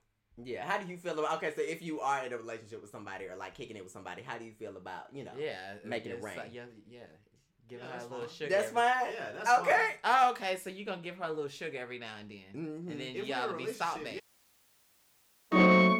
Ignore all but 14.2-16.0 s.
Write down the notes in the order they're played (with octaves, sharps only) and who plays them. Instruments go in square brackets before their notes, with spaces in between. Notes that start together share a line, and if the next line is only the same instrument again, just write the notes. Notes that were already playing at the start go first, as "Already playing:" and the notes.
[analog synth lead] F#3 [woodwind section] A3 A#3 [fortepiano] C4 D#4 [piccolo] C#6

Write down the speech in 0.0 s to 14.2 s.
Yeah. How do you feel about? Okay, so if you are in a relationship with somebody or like kicking it with somebody, how do you feel about you know? Yeah, Making it rain. like- yeah, yeah. Giving Yeah, her a that's little fine. sugar. That's fine. Yeah, that's okay. Oh, okay. So you're gonna give her a little sugar every now and then, Mhm. and then If y'all we're a be salt based.